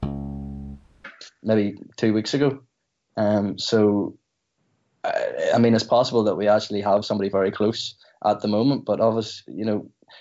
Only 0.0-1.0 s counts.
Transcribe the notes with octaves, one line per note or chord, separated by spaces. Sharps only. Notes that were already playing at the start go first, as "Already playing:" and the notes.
C#2